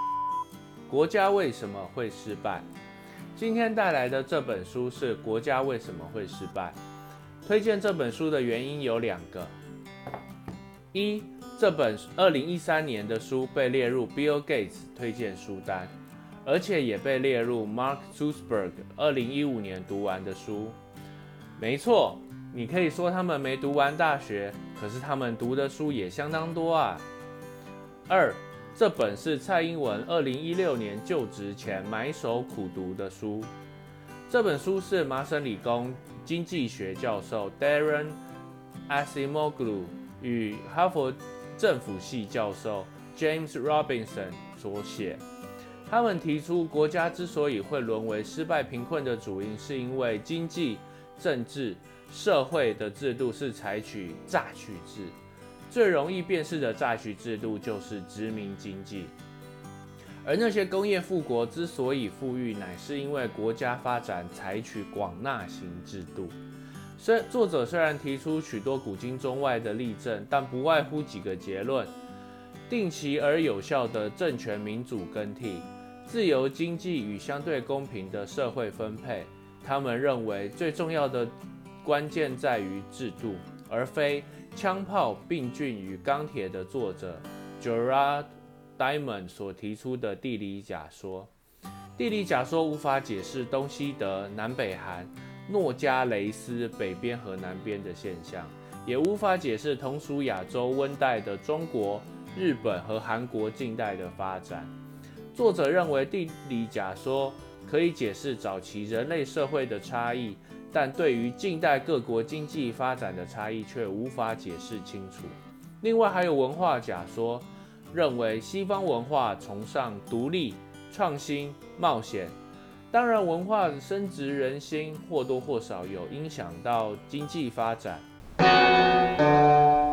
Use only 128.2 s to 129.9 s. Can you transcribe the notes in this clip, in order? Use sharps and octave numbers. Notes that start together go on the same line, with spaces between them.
F2 B3 F#4
D3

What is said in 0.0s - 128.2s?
国家为什么会失败？今天带来的这本书是《国家为什么会失败》。推荐这本书的原因有两个：一，这本二零一三年的书被列入 Bill Gates 推荐书单，而且也被列入 Mark Zuckerberg 二零一五年读完的书。没错。你可以说他们没读完大学，可是他们读的书也相当多啊。二，这本是蔡英文二零一六年就职前埋首苦读的书。这本书是麻省理工经济学教授 Darren Asimoglu 与哈佛 政府系教授 James Robinson 所写。他们提出，国家之所以会沦为失败贫困的主因，是因为经济、政治。社会的制度是采取榨取制，最容易辨识的榨取制度就是殖民经济。而那些工业富国之所以富裕，乃是因为国家发展采取广纳型制度。虽作者虽然提出许多古今中外的例证，但不外乎几个结论：定期而有效的政权民主更替，自由经济与相对公平的社会分配。他们认为最重要的。关键在于制度，而非枪炮、病菌与钢铁的作者 Gerard Diamond 所提出的地理假说。地理假说无法解释东西德、南北韩、诺加雷斯北边和南边的现象，也无法解释同属亚洲温带的中国、日本和韩国近代的发展。作者认为，地理假说可以解释早期人类社会的差异。但对于近代各国经济发展的差异却无法解释清楚。另外还有文化假说，认为西方文化崇尚独立、创新、冒险。当然，文化深植人心或多或少有影响到经济发展，